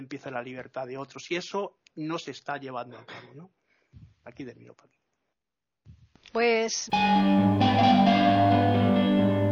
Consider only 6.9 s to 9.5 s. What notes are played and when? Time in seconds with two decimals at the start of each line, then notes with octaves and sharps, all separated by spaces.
6.93 G3 G#5
7.16 D4
7.38 G#2
7.60 B3 G5
7.79 F5
7.83 G3 G5
8.06 D4 F5
8.28 G#2
8.51 B3
8.74 G3
8.96 D4
9.19 G#2